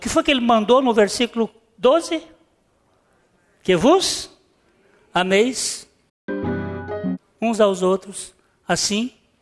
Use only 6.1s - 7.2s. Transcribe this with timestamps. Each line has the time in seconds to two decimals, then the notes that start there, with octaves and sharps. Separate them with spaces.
6.28 G3 D4 C5 G6
6.42 F#2 B2 E3 G3 F#6
6.88 G#4 D#5
7.03 F#3 C4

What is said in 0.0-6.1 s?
O que foi que ele mandou no versículo 12? Que vos ameis